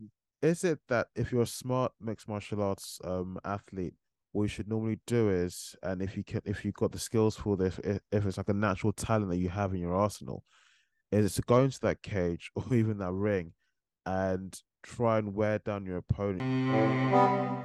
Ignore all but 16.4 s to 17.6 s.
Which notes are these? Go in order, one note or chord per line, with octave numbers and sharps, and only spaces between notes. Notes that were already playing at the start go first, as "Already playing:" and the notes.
Already playing: C3
A2
G3 B3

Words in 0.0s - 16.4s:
Is it that if you're a smart mixed martial arts um athlete, what you should normally do is, and if you can, if you've got the skills for this, if, it's like a natural talent that you have in your arsenal, is to go into that cage or even that ring and try and wear down your opponent.